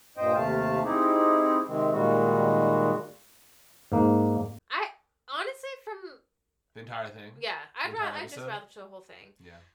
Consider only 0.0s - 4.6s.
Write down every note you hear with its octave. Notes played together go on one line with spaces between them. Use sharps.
G2 A#2 C5 D#5 G5
D#2 C3 A3 F5 A5
C4 D#4 E4 G4 G#4
C3 D#3 G#3 C4
A#2 D#3 G3 G#3 F#4
G#2 A#3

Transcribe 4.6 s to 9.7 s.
I honestly from The entire thing. yeah, I'd rather I just rather the whole thing. Yeah.